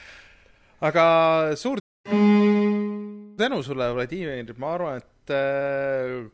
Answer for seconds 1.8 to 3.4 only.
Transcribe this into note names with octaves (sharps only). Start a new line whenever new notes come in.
G#3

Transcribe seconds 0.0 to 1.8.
aga suur